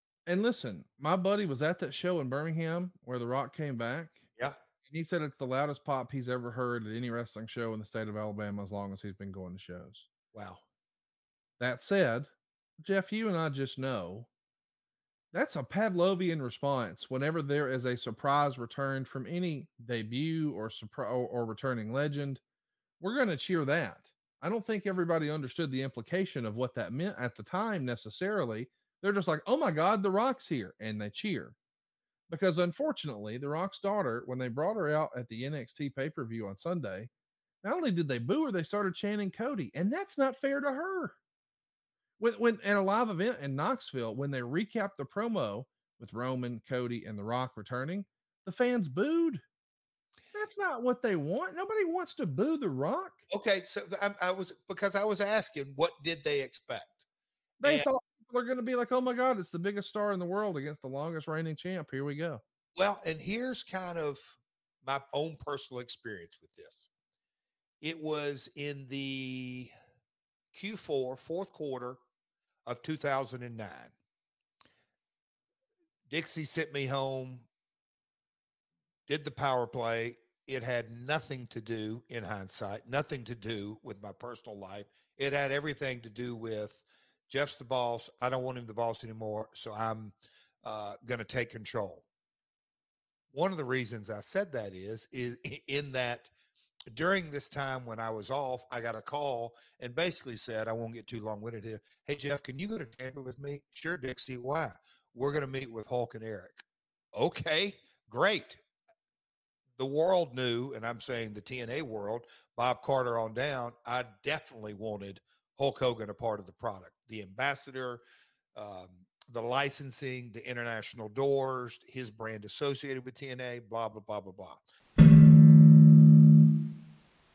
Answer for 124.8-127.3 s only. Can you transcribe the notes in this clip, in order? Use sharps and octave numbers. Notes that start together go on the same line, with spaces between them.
D#3 F3 G3 A3